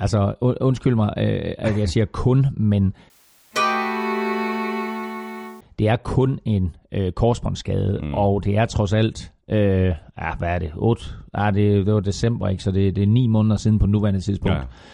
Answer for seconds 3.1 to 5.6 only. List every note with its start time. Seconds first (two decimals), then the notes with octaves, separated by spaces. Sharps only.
3.56 A3 F#4 G4 B4 D#5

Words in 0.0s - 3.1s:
Altså, und- undskyld mig, øh, at jeg siger kun, men